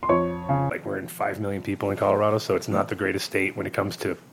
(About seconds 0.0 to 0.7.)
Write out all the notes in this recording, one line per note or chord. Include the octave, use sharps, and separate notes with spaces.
C6
F2 C#5 C#6
C#3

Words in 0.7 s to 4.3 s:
Like we're in five million people in Colorado, so it's not the greatest state when it comes to